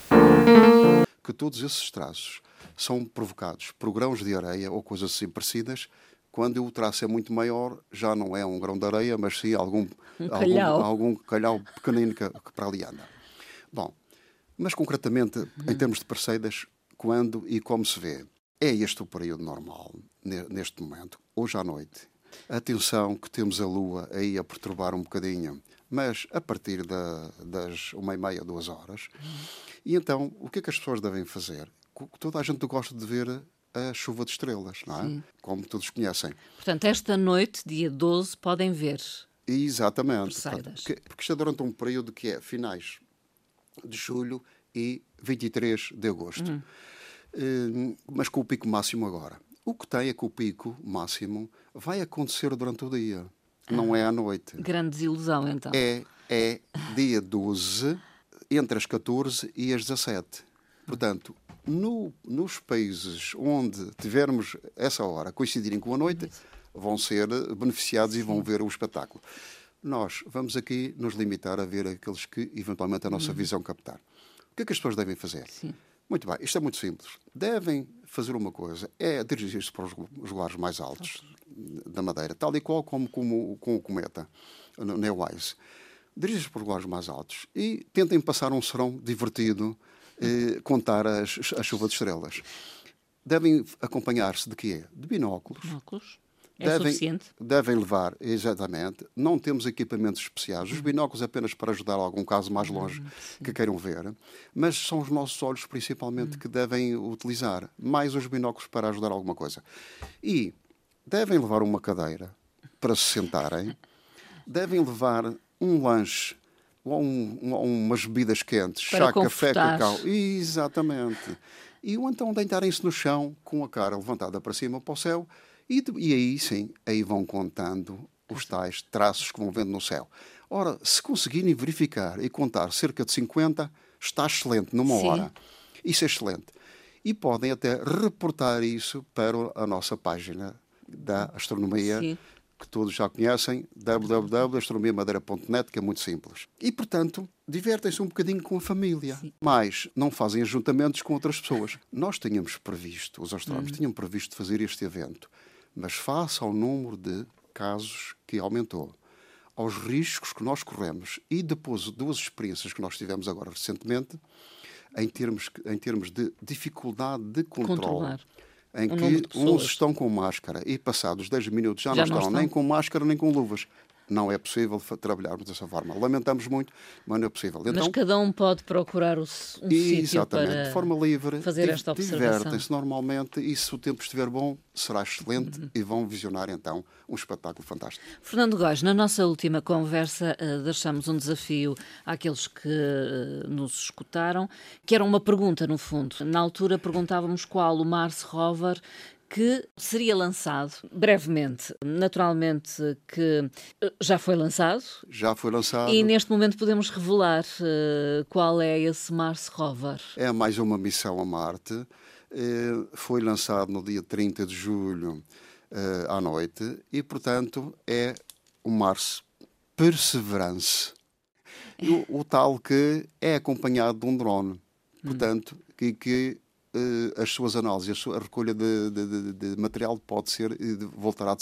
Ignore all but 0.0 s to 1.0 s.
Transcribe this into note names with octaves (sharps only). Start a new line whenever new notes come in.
D2 D3 F3 A#3
A#3
A3
A#3
D3 F3